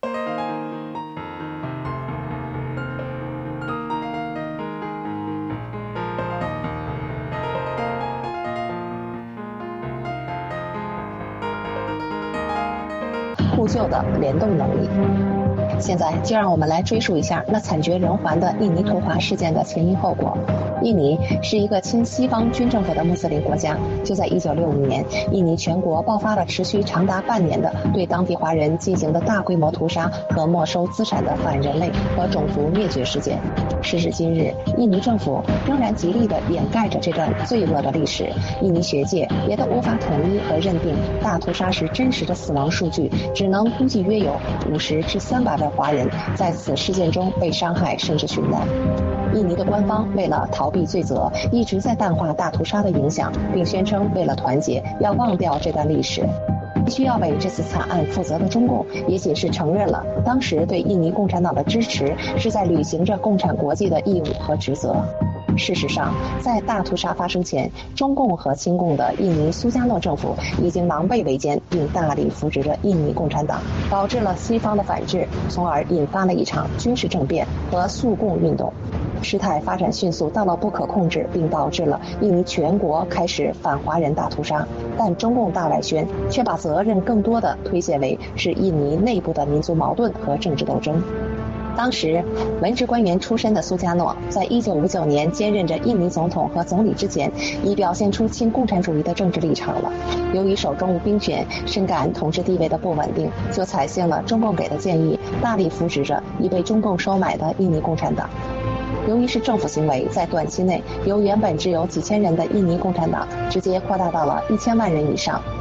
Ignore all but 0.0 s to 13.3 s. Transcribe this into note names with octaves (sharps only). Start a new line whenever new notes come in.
A#3 C5
D#5
D#3 F5
G#5
D#3
D#3
D#3 A#5
F2
D#3
C3
F1 C6
D#2
D#2
F1
C4 F6
C4
D#3
D#3
F6
A#3 D#6
D#3 A#5
F5
D#3 F5
D#3 D#5
G#3 A#4
D#3 G#4
G#2
D#3
A#1
G#3
F3 A#4
A#1 C5
F5
D#2 D#5
D#2
F1
F1
F2 D#5
A#4
F2 C5
D#5
A#3 F5
A#3 G#5
F4 G#5
F5
A#2 D#5
F5
F3 F5
A#2
A#2
G#3
F4
C2
D#4 F5
F2 F5
F3 D#5
G#3
G#1
G#1
G#3 A#4
A#4
G#1 A#4
C5
D#3 A#4
A#4
G#3 A#4
A#4
D#2 D#5
G#5
G#3 F5
D#4
D#5
A#3 C5
A#4